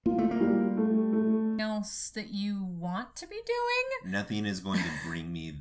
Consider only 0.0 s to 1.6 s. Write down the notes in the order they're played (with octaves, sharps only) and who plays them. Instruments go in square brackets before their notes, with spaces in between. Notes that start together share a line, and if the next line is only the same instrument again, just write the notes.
[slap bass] A#3 [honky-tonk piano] F4
[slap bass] A3
A#3
[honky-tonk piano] G3
A3
A3